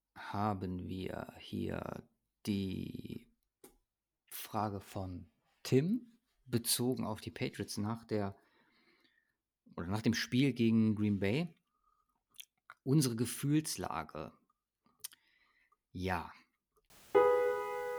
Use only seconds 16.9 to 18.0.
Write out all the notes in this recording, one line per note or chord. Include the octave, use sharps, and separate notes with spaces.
G#4 B4